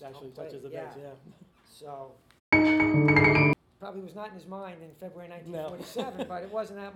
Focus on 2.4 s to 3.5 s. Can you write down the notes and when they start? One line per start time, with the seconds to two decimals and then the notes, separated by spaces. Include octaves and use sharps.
2.52 D#4 C#7
2.80 C#7
2.94 D3
3.08 C#7
3.16 C7
3.24 C#7
3.35 D3 D7